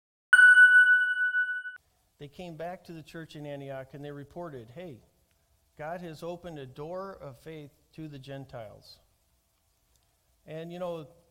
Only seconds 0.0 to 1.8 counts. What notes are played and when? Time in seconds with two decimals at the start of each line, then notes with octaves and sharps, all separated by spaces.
0.33 F#6